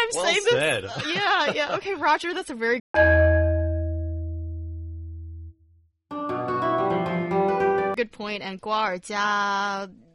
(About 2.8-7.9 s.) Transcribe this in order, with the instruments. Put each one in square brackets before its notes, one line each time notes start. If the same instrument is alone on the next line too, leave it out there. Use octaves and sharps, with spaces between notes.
[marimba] E2 D#5 G#6
[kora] D4
B2
F#4
E4
G3
F3
F3
G3
B4
G4
D5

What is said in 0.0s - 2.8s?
I'm Well saying said. this. Yeah, yeah, okay, Roger, that's a very